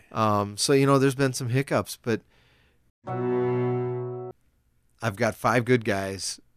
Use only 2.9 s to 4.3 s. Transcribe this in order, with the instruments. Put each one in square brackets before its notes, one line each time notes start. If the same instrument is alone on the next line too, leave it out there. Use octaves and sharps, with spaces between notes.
[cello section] B2 [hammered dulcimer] F#3 E5 F#5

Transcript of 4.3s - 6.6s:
I've got five good guys